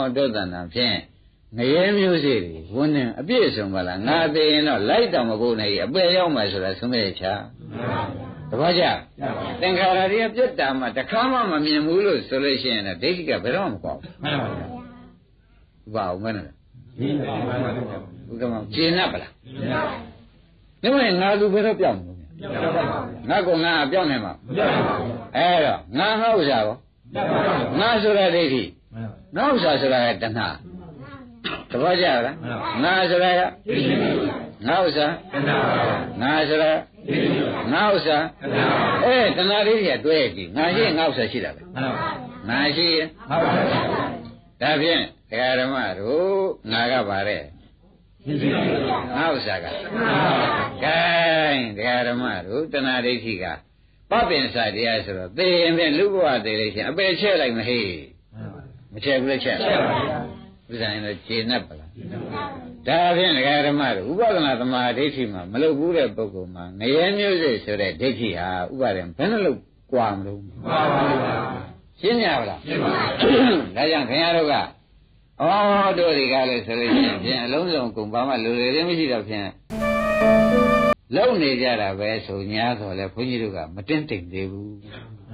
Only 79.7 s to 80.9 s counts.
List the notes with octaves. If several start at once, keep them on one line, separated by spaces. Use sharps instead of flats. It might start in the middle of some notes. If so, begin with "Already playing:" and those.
Already playing: A3
D5
D#5
A3 D5
B3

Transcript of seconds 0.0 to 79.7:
တောတန်တန်ဖြင့်ငရဲမျိုးစေ့တွေဝန်းနေအပြည့်စုံပါလားငါသိရင်တော့လိုက်တော့မဖို့နိုင်အပေရောက်မှဆိုတာသုံးမဲ့ချာတပ ည့်ကြသင်္ခါရတွေပြတ်တာမှတခါမှမမြင်ဘူးလို့ဆိုလို့ရှိရင်တော့ဒိဋ္ဌိကဘယ်တော့မှမပေါ့မှန်ပါဗျာဘူးဘာအောင်မနဲ့ဒီပါပါဗျာဘုရားမကျေနပ်ပလားဒါပေမဲ့ငါသူဘယ်တော့ပြောင်းမလို့ပြောပါပါငါကငါအပြောင်းနေမှာပြောပါပါအဲ့တော့ငါငါဥစ္စာရောပြောပါပါငါဆိုတာဒိဋ္ဌိမှန်ပါငါဥစ္စာဆိုတာကတဏှာတပည့်ကြလားငါဆိုတာကဒီလိုငါဥစ္စာကနာပါငါဆိုတာဒီလိုငါဥစ္စာကနာပါအဲတဏှာလေးကြီးကတွဲကြည့်ငါရှိရင်ငါဥစ္စာရှိတာပဲမှန်ပါငါရှိရင်ဟုတ်ပါဘူးဒါဖြင့်ဒကာဓမ္မတို့ငါကပါတဲ့ဒီလိုငါဥစ္စာကကဲဒကာဓမ္မတို့တဏှာဒိဋ္ဌိကပပင်စာတရားဆိုတော့သေရင်ဖြင့်လူဘဝသေးလို့ရှိရင်အပယ်ချဲ့လိုက်မဟေးမချဲ့ဘူးလေချဲ့ရှင်းပါဗျာဥစ္စာရင်တော့ခြေနှပ်ပလားဒါဖြင့်ဒကာဓမ္မတို့ဥပဒနာသမာဓိဋ္ဌိမှာမလုပ်ဘူးတဲ့ပုဂ္ဂိုလ်မှာငရဲမျိုးစိတ်ဆိုတဲ့ဒိဋ္ဌိဟာဥပါဒံဘယ်နှလို့ကြွားမလို့မှန်ပါပါဗျာရှင်းကြပါလားရှင်းပါဒါကြောင့်ခင်ဗျားတို့ကဩတို့တွေကလည်းဆိုလို့ရှိရင်ဖြင့်အလုံးစုံကုန်ပါမှလူတွေလည်းမရှိတော့ဖြင့်